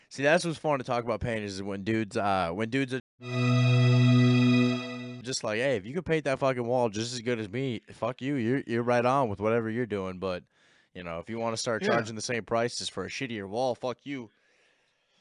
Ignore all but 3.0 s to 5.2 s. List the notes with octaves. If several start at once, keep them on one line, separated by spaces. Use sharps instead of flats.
B2 E5 D#6